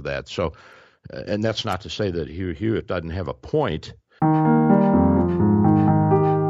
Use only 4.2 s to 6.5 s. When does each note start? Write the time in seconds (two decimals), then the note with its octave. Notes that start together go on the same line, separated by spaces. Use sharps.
4.22 D#3
4.45 A#3
4.70 G3
4.93 F2
5.16 F3
5.40 G#2
5.64 D#3
5.87 D#3
6.11 G4